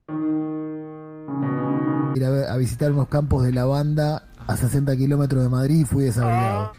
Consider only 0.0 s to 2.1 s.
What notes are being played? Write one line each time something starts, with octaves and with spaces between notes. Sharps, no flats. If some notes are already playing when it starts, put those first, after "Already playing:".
D#3
C#3
B2
C#3
D#3
C#3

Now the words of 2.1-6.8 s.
ir a, ver- a visitar unos campos de lavanda a 60 kilómetros de Madrid y fui desabrigado.